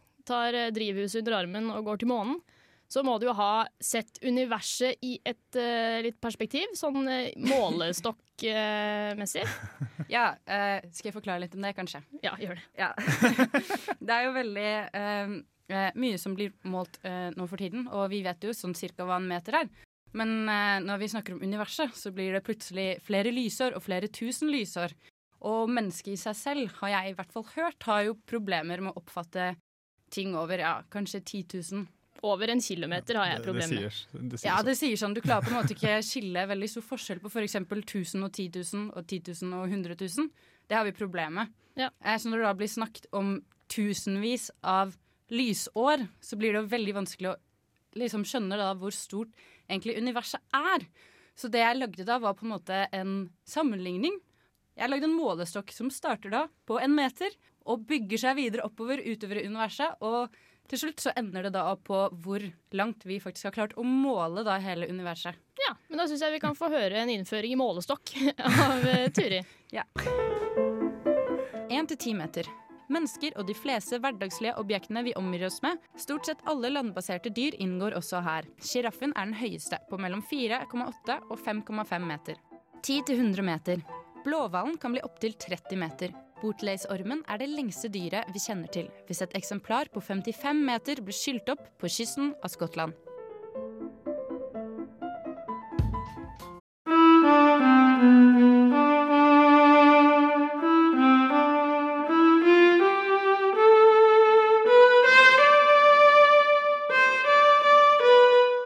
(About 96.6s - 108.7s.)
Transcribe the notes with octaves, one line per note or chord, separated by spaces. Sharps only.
E4
D4
C4
B3
B3
D4
D4
E4
C4
D4
E4
F4
G4
A4
B4
C5
D5
C5
D5
D5
B4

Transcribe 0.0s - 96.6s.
tar drivhuset under armen og går til månen, så må du jo ha sett universet i et uh, litt perspektiv, sånn uh, målestokkmessig. Ja, eh, Skal jeg forklare litt om det, kanskje? ja, gjør det. Ja. det er jo veldig eh, eh, mye som blir målt eh, nå for tiden, og vi vet jo sånn cirka hva en meter er. Men eh, når vi snakker om universet, så blir det plutselig flere lysår og flere tusen lysår. Og mennesket i seg selv, har jeg i hvert fall hørt, har jo problemer med å oppfatte ting over ja, kanskje 10 000. Over en kilometer har jeg Det, det problemer med. sier, det sier Ja, det sier sånn. Du klarer på en måte ikke skille veldig stor forskjell på f.eks. 1000 og 10 000 og 10 000 og 100 000. Det har vi problem med. Ja. Eh, Så når det da blir snakket om tusenvis av lysår, så blir det jo veldig vanskelig å liksom skjønne da hvor stort egentlig universet er. Så det jeg lagde da, var på en måte en sammenligning. Jeg lagde en målestokk som starter da på en meter og bygger seg videre oppover utover universet. Og til slutt så ender det da opp på hvor langt vi faktisk har klart å måle da hele universet. Ja, men da syns jeg vi kan få høre en innføring i målestokk av Turi. Turi. Én til ti meter. Mennesker og de fleste hverdagslige objektene vi omgir oss med, stort sett alle landbaserte dyr, inngår også her. Sjiraffen er den høyeste, på mellom 4,8 og 5,5 meter. 10 til 100 meter. Blåhvalen kan bli opptil 30 meter. Botleisormen er det lengste dyret vi kjenner til, hvis et eksemplar på 55 meter blir skylt opp på kysten av Skottland.